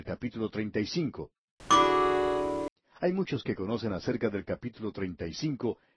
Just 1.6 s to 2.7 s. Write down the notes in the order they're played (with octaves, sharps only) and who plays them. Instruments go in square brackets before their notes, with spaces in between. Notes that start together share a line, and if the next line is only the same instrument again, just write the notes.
[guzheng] D3 E4 [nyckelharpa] F#4 G#4 [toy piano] D6